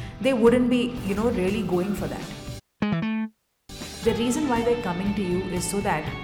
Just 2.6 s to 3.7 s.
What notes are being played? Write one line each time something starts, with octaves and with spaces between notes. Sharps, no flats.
G#3
E3
A3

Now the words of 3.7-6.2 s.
The reason why they're coming to you is so that